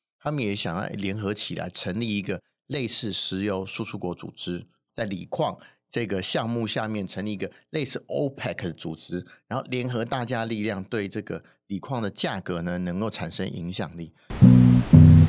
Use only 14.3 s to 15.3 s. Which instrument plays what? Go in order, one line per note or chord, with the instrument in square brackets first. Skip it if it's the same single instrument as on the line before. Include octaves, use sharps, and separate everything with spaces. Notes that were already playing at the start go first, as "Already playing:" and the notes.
[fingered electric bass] B2 F#3 G3 B3
F#2 A#2 D#3 B3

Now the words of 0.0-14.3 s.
他们也想要联合起来，成立一个类似石油输出国组织，在锂矿。这个项目下面成立一个类似 OPEC 的组织，然后联合大家力量对这个锂矿的价格呢，能够产生影响力。